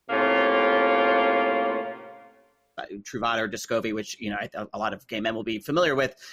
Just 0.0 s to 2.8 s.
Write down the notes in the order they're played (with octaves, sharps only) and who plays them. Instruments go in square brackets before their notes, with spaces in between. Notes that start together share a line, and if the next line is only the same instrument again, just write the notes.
[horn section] A2 C3 A#3 C#4 F4